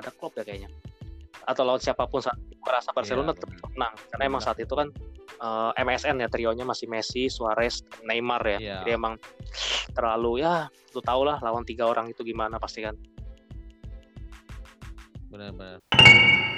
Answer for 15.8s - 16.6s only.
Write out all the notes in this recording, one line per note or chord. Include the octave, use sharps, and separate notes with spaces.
F#7
F7
C#7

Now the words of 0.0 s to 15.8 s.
ada klub ya kayaknya. Atau lawan siapa pun saat itu gua rasa Barcelona Iya, tetap menang. Karena emang Benar. saat itu kan eh, MSN ya trionya masih Messi Suarez Neymar ya. Iya. jadi emang terlalu ya lu tau lah lawan tiga orang itu gimana pasti kan. Benar benar